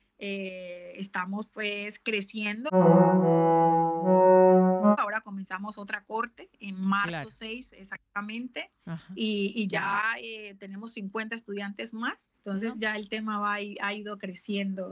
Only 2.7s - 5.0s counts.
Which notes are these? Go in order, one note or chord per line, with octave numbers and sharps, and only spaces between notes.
F#3
E3
F#3
E3
F#3
G#3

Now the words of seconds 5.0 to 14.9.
Ahora comenzamos otra corte en marzo claro. 6 exactamente. Y, y, ya eh, tenemos 50 estudiantes más. Entonces ya el tema va, ha ido creciendo.